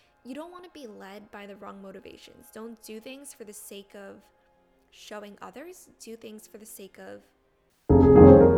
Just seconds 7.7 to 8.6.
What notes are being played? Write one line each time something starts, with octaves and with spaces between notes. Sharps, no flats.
F1 G#4
G#4
F2 D#3 G3 A#3 G#4
C#5
C5
A#4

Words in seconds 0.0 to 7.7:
you don't want to be led by the wrong motivations. Don't do things for the sake of showing others, do things for the sake of